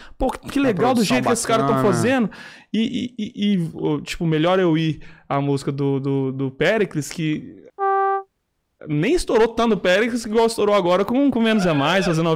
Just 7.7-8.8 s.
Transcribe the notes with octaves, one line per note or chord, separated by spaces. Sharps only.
G4